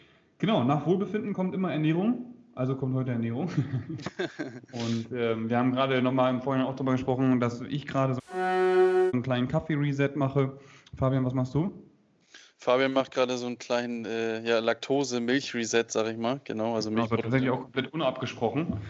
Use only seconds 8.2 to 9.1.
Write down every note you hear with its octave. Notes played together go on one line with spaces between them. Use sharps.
F#3 F#4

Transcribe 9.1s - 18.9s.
einen kleinen Kaffee-Reset mache. Fabian, was machst du? Fabian macht gerade so einen kleinen äh, ja, Laktose-Milch-Reset, sag ich mal. Genau, also Milch. Genau, tatsächlich auch komplett unabgesprochen.